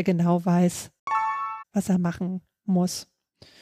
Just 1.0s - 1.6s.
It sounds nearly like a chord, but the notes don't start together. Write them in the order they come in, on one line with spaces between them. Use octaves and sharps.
C#6 A5 E6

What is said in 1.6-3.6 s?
was er machen muss.